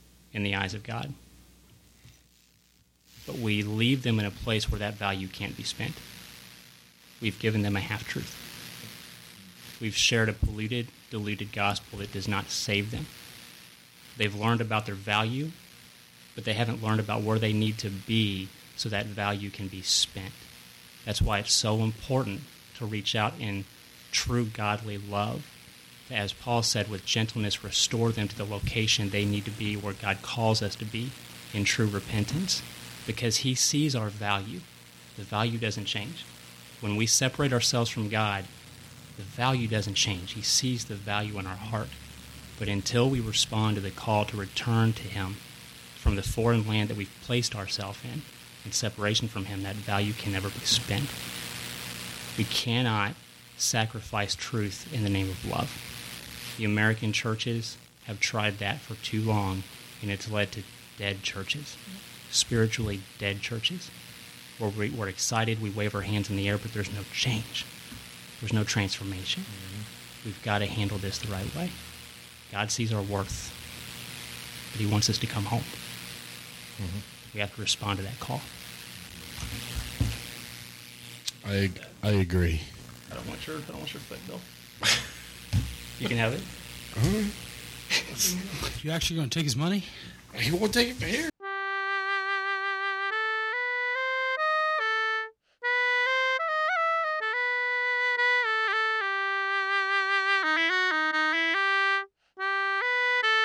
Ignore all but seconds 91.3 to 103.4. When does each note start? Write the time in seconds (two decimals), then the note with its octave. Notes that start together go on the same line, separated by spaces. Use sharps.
91.42 G4
93.11 A4
93.53 B4
93.95 C5
94.38 D#5
94.80 A4
95.64 B4
96.07 C5
96.39 E5
96.49 D#5
96.69 F#5
96.76 E5
97.04 D#5
97.21 A4
97.33 B4
98.18 B4
98.45 A4
98.68 G4
98.73 A4
99.01 G4
100.44 D#4
100.57 E4
100.70 F#4
100.91 D#4
101.13 D#4
101.34 E4
101.54 G4
102.39 G4
102.82 B4
103.23 A4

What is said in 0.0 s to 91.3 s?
in the eyes of God, but we leave them in a place where that value can't be spent, we've given them a half truth. We've shared a polluted, diluted gospel that does not save them. They've learned about their value, but they haven't learned about where they need to be so that value can be spent. That's why it's so important to reach out in true godly love. As Paul said, with gentleness, restore them to the location they need to be where God calls us to be in true repentance because He sees our value. The value doesn't change. When we separate ourselves from God, the value doesn't change. He sees the value in our heart. But until we respond to the call to return to Him from the foreign land that we've placed ourselves in, in separation from Him, that value can never be spent. We cannot sacrifice truth in the name of love. The American churches have tried that for too long, and it's led to dead churches, spiritually dead churches, where we, we're excited, we wave our hands in the air, but there's no change. There's no transformation. Mm-hmm. We've got to handle this the right way. God sees our worth, but He wants us to come home. Mm-hmm. We have to respond to that call. I I agree. I don't want your, I don't want your foot, Bill. you can have it. You actually going to take his money? He won't take it here.